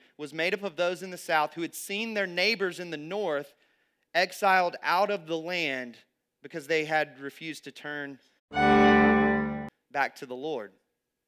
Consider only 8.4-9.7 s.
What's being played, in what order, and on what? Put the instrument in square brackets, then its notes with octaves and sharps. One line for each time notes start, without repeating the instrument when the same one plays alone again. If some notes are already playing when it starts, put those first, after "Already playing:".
[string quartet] D2 D3 G3 F#5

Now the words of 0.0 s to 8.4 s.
was made up of those in the south who had seen their neighbors in the north exiled out of the land because they had refused to turn